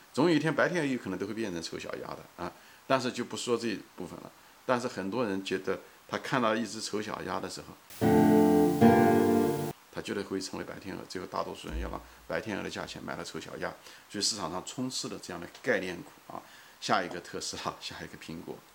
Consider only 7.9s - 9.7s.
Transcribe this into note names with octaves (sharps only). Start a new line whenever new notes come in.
F2 D3 A3
G2 D3 G3 A#3 F4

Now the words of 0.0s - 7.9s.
总有一天，白天鹅有可能都会变成丑小鸭的啊！但是就不说这一部分了。但是很多人觉得，他看到一只丑小鸭的时候，